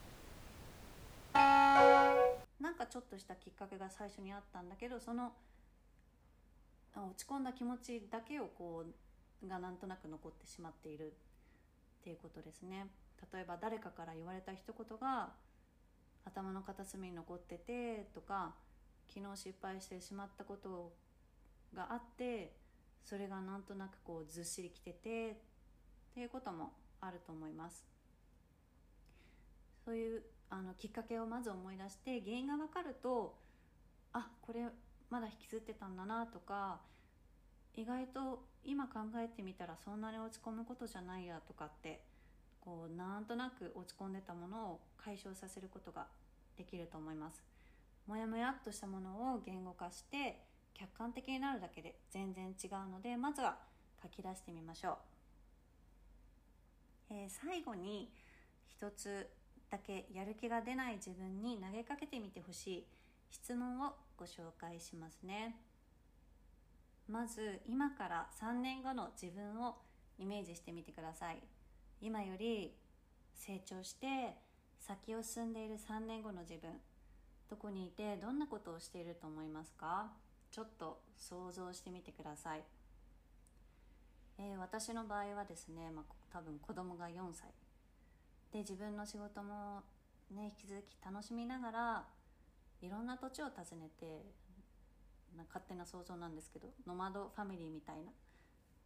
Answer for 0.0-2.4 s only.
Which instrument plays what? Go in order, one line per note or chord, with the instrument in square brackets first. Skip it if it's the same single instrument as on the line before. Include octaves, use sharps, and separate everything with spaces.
[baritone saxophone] C#4 [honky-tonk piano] A5 D#7
[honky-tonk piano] B4 C#5 F#5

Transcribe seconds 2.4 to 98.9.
なんかちょっとしたきっかけが最初にあったんだけどその落ち込んだ気持ちだけをこうがなんとなく残ってしまっているっていうことですね。例えば誰かから言われた一言が頭の片隅に残っててとか昨日失敗してしまったことがあってそれがなんとなくこうずっしりきててっていうこともあると思います。そういうあのきっかけをまず思い出して原因が分かるとあこれまだ引きずってたんだなとか意外と今考えてみたらそんなに落ち込むことじゃないやとかってこうなんとなく落ち込んでたものを解消させることができると思います。もやもやっとしたものを言語化して客観的になるだけで全然違うのでまずは書き出してみましょう、えー、最後に一つだけやる気が出ない自分に投げかけてみてほしい質問をご紹介しますね。まず今から3年後の自分を イメージしてみてください。今より成長して 先を進んでいる3年後の自分。どこにいてどんなことをしていると思いますか？ちょっと想像してみてください、えー、私の場合はですね、まあ、多分子供が4歳。で自分の仕事もね引き続き楽しみながらいろんな土地を訪ねて勝手な想像なんですけどノマドファミリーみたいな